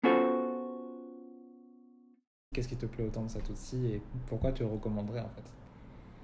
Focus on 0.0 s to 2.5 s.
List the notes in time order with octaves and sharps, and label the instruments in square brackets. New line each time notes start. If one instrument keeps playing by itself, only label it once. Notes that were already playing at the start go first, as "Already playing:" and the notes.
[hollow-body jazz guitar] B3 C#4 F4 F#4 A4 C5